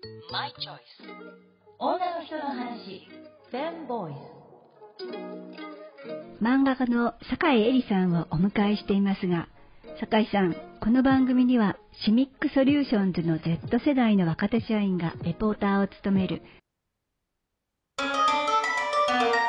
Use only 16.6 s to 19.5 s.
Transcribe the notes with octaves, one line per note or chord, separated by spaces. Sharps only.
C#4
D#5
D4
A4
B5
D5
D5
B3
A#3
A#5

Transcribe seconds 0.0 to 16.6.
my choice. 女の人の話。フェムボイス。漫画家の酒井絵里さんをお迎えしていますが、酒井さん、この番組にはシミックソリューションズの Z 世代の若手社員がレポーターを務める